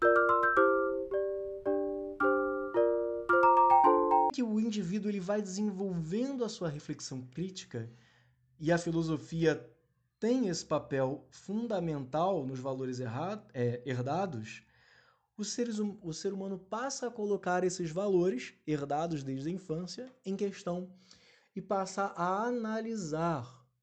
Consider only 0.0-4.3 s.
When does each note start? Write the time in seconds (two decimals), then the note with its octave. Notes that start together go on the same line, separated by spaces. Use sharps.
0.02 F4 A#4 D5 E6 G6
0.16 D6 F6
0.29 C6 E6
0.43 E6 G6
0.57 E4 G4 C5 D6 F6
1.11 G4 D5
1.66 D4 G4 D5
2.20 D4 G4 C5 D6 F6
2.74 F4 A#4 D5
3.29 F4 C5 D6 F6
3.43 A#5 D6
3.57 A#5 D6
3.70 G5 A#5
3.84 D4 F4 A4 C5 A5 C6
4.11 G5 A#5